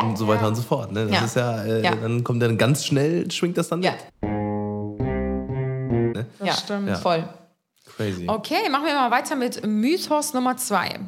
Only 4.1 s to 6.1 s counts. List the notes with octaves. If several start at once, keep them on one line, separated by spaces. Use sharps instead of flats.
G#2
C2 C3
C3
A#2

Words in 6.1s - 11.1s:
Ne? ja, stimmt. voll. Crazy. Okay, machen wir mal weiter mit Mythos Nummer zwei.